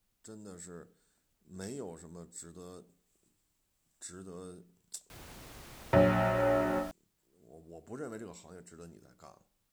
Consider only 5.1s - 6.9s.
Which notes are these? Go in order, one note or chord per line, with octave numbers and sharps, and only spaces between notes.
A#1 F#3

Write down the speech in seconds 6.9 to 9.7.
我我不认为这个行业值得你再干了。